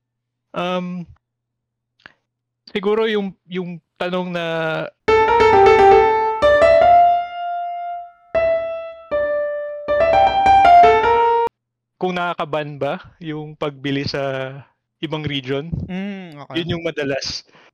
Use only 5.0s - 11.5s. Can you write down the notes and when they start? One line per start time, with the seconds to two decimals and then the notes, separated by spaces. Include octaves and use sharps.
5.08 A4
5.28 A#4
5.40 A4
5.53 G4
5.66 A4
5.79 G4
5.91 A4
6.42 D5
6.62 E5
6.81 F5
8.35 E5
9.11 D5
9.88 D5
10.00 E5
10.13 G5
10.27 G5
10.46 G5
10.65 F5
10.83 A4
11.03 A#4